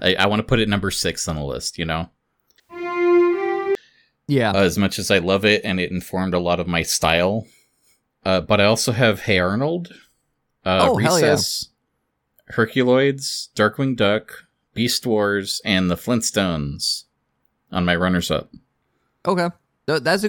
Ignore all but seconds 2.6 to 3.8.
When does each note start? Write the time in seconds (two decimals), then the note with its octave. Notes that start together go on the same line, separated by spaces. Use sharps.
2.75 F4
3.37 G4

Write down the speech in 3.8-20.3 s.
Yeah. uh, as much as I love it and it informed a lot of my style. Uh, but I also have Hey Arnold, uh, Oh, hell yeah. Recess, Herculoids, Darkwing Duck, Beast Wars, and the Flintstones on my runners up. okay. That's a